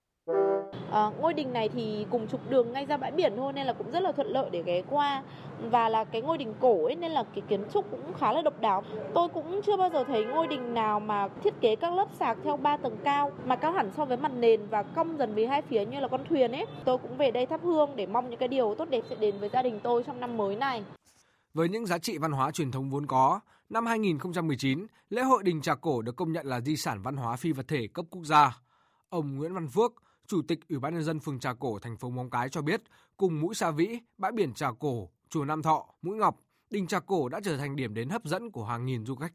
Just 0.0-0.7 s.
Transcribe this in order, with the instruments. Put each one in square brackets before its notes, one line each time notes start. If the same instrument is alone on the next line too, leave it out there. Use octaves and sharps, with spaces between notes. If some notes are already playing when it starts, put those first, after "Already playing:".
[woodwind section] E3 G3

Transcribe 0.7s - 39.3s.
À, ngôi đình này thì cùng trục đường ngay ra bãi biển thôi nên là cũng rất là thuận lợi để ghé qua và là cái ngôi đình cổ ấy nên là cái kiến trúc cũng khá là độc đáo. Tôi cũng chưa bao giờ thấy ngôi đình nào mà thiết kế các lớp sạc theo 3 tầng cao mà cao hẳn so với mặt nền và cong dần về hai phía như là con thuyền ấy. Tôi cũng về đây thắp hương để mong những cái điều tốt đẹp sẽ đến với gia đình tôi trong năm mới này. Với những giá trị văn hóa truyền thống vốn có, năm 2019, lễ hội Đình Trà Cổ được công nhận là di sản văn hóa phi vật thể cấp quốc gia. Ông Nguyễn Văn Phước, Chủ tịch Ủy ban nhân dân phường Trà Cổ, thành phố Móng Cái cho biết, cùng mũi Sa Vĩ, bãi biển Trà Cổ, chùa Nam Thọ, mũi Ngọc, Đình Trà Cổ đã trở thành điểm đến hấp dẫn của hàng nghìn du khách